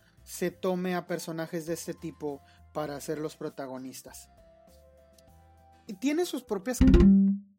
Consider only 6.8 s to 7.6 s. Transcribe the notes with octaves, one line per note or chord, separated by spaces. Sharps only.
C4
F#3
F4
G3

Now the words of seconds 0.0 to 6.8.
se tome a personajes de este tipo para ser los protagonistas. Y tiene sus propias